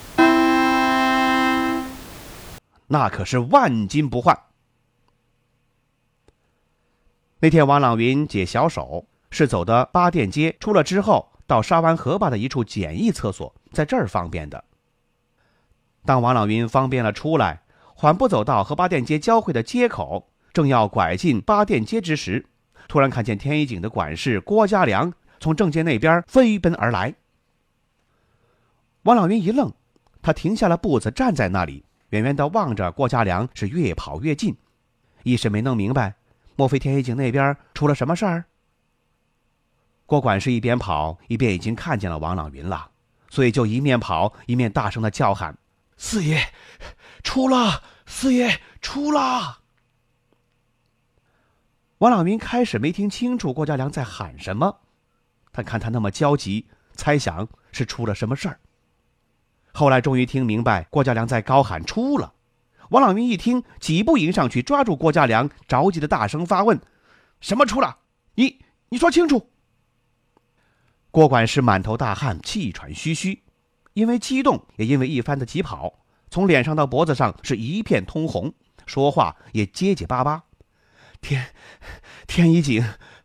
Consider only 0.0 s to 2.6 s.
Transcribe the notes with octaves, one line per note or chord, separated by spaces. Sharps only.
C4 E4